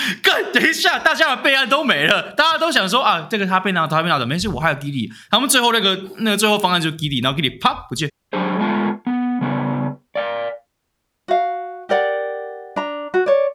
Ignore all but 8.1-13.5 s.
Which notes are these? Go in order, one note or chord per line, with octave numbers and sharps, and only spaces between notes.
F#3 D4 G4 G#4 C5
G#3 A3 B3 F4 G#5 A5
B3
C#3 G3 B3
D5 F5
F#4 F5
G4 A#4 D5 F#5
D4 A#5
F#4
C#5 D5